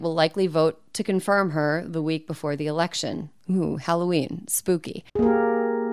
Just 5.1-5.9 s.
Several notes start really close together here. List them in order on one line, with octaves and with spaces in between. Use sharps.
G#4 A#3 A#4 G4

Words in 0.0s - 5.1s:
will likely vote to confirm her the week before the election. Ooh, Halloween, spooky.